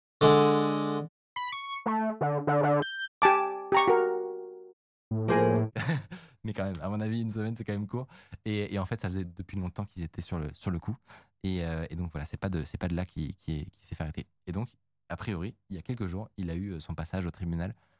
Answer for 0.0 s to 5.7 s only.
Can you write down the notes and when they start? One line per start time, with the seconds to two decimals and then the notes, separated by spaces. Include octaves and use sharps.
0.21 D3 G#3
1.36 B5
1.52 C#6
1.86 A3
2.21 D3
2.47 D3
2.63 D3
2.82 G6
3.22 G4 G#5 A5 D6
3.72 G4 A#5 C#6
3.88 F#4 A#4
5.11 A2
5.28 F3 A#3 G#4 A#4 C5 G#5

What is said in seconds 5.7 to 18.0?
BL2C, mais quand même, à mon avis, une semaine, c'est quand même court. Et, et en fait, ça faisait depuis longtemps qu'ils étaient sur le, sur le coup. Et, euh, et donc voilà, c'est pas de, pas de là qui, qui, est- qui s'est fait arrêter. Et donc, a priori, il y a quelques jours, il a eu son passage au tribunal